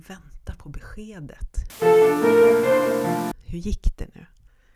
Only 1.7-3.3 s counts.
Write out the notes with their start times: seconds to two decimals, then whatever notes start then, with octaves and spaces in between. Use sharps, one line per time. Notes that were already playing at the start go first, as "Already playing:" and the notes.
1.81 F3 A4
2.02 D4
2.22 A2 A#4
2.42 A#3
2.63 D4 C5
2.83 A#3
3.04 F3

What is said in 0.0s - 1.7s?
väntar på beskedet.